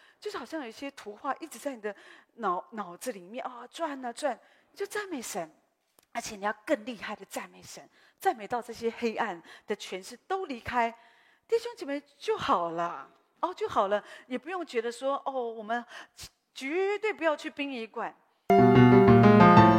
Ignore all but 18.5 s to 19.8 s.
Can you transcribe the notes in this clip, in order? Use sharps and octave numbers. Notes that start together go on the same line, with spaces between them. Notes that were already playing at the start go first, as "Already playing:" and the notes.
Already playing: G3 F5
B2
B2
G3
A#2
G#3
F3
A2 A5